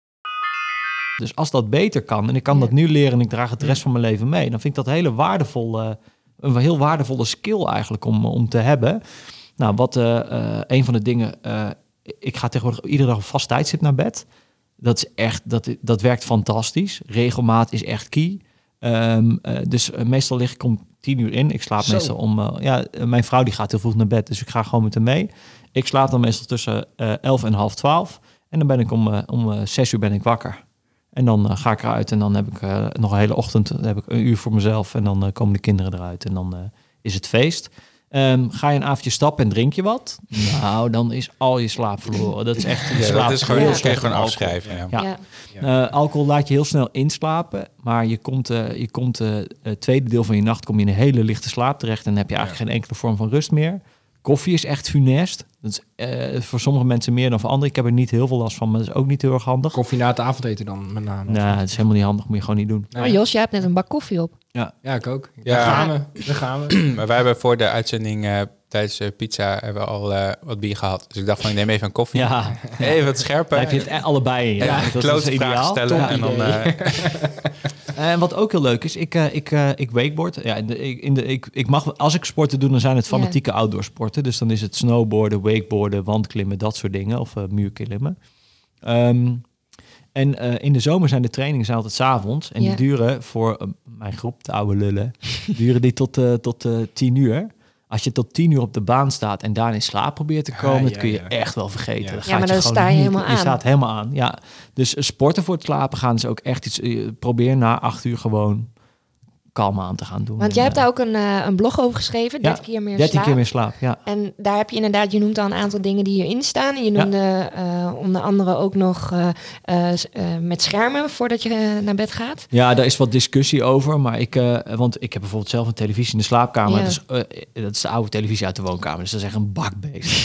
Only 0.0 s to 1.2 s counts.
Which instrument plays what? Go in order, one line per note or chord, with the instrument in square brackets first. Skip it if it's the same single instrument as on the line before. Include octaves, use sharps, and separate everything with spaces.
[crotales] D#6 F#6 D#7
C#6 D#6 F6 A6 C7 G7
A6 C7 D#7 E7
E6 B6 C#7
G6 A6
E6 B6 D7